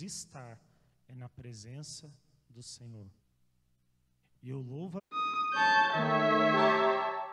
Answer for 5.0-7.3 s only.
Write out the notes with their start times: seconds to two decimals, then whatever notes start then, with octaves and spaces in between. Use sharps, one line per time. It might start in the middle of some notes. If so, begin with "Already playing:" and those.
5.12 D#6
5.53 C#5 A5 G6
5.94 D#3 A3 C#5 E5
6.53 G4 A5 A#5